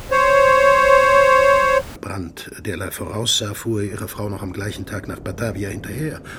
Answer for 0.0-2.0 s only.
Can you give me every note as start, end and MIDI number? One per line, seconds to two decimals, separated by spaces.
0.11 1.78 72
0.11 1.78 73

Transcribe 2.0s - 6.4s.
Brandt derlei voraussah, fuhr ihrer Frau noch am gleichen Tag nach Batavia hinterher,